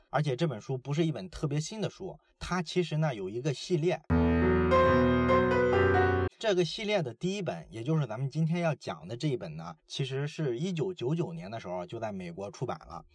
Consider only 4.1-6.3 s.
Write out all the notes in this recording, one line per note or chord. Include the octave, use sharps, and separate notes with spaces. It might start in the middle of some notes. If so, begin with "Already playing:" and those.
Already playing: E2 B2 A4
F#3
C5
B2
F#3 C5
B4
F#2 G4
F#4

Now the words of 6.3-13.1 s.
这个系列的第一本，也就是咱们今天要讲的这一本呢，其实是一九九九年的时候就在美国出版了。